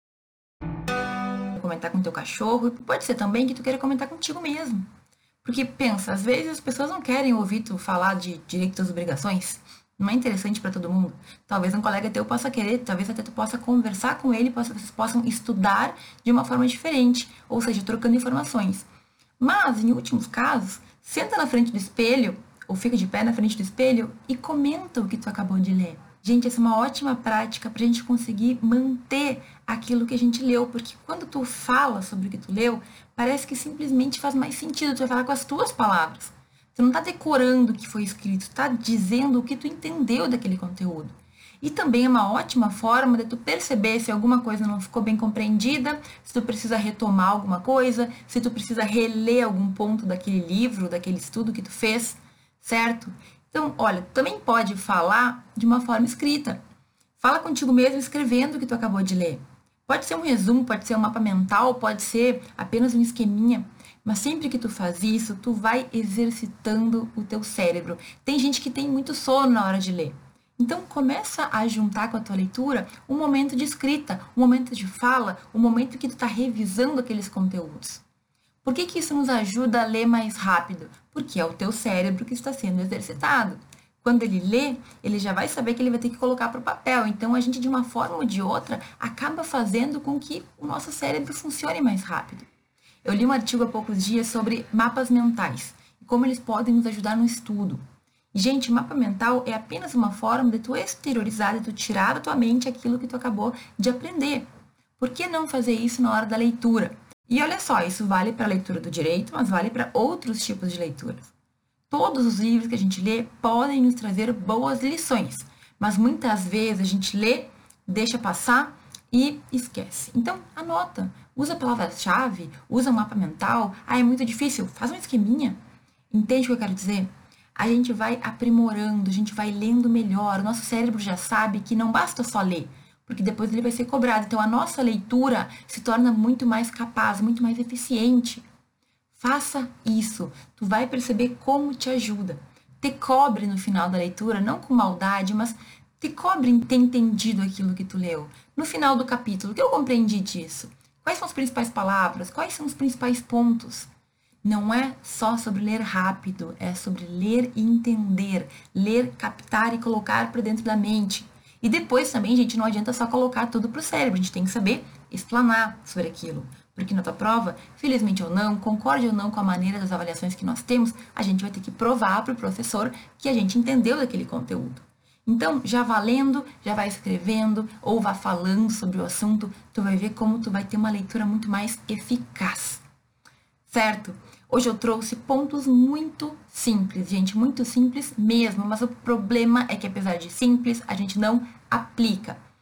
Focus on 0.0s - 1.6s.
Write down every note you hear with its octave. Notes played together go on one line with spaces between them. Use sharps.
A#1 D3 E3
G3 B3